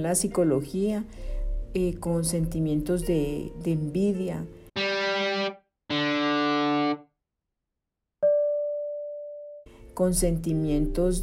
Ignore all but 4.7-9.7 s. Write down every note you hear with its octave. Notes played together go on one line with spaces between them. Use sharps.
G3
D3
D5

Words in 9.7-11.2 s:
con sentimientos